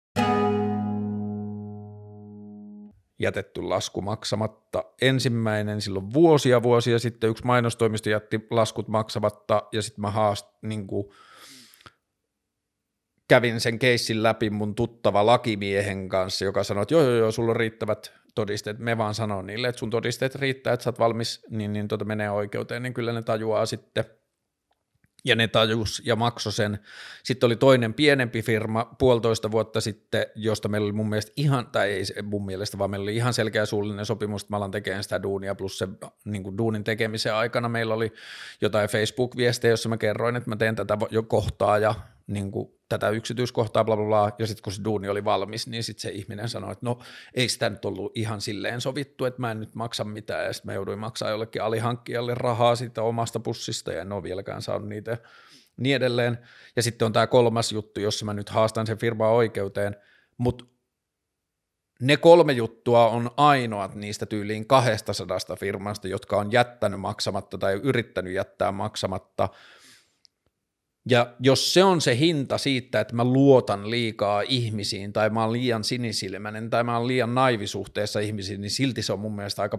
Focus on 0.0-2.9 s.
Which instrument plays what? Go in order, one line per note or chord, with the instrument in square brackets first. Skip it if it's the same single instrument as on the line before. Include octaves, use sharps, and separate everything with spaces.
[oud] G#2 B3 G#4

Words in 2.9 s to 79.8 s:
jätetty lasku maksamatta. Ensimmäinen silloin vuosia vuosia sitten yksi mainostoimisto jätti laskut maksamatta ja sitten mä haast, niin kuin, kävin sen keissin läpi mun tuttava lakimiehen kanssa, joka sanoi, että joo, joo, joo, sulla on riittävät todisteet. Me vaan sanon niille, että sun todisteet riittää, että sä oot valmis, niin, niin tota menee oikeuteen, niin kyllä ne tajuaa sitten– ja ne tajus ja maksoi sen. Sitten oli toinen pienempi firma puolitoista vuotta sitten, josta meillä oli mun mielestä ihan, tai ei mun mielestä, vaan meillä oli ihan selkeä suullinen sopimus, että mä alan tekemään sitä duunia, plus se niin kuin duunin tekemisen aikana meillä oli jotain Facebook-viestejä, jossa mä kerroin, että mä teen tätä jo kohtaa ja niin kuin, tätä yksityiskohtaa, bla bla bla, ja sitten kun se duuni oli valmis, niin sitten se ihminen sanoi, että no ei sitä nyt ollut ihan silleen sovittu, että mä en nyt maksa mitään, ja sitten mä jouduin maksaa jollekin alihankkijalle rahaa siitä omasta pussista, ja en ole vieläkään saanut niitä, niin edelleen. Ja sitten on tämä kolmas juttu, jossa mä nyt haastan sen firmaa oikeuteen, mutta ne kolme juttua on ainoat niistä tyyliin 200 firmasta, jotka on jättänyt maksamatta tai yrittänyt jättää maksamatta– ja jos se on se hinta siitä, että mä luotan liikaa ihmisiin tai mä oon liian sinisilmäinen tai mä oon liian naivisuhteessa ihmisiin, niin silti se on mun mielestä aika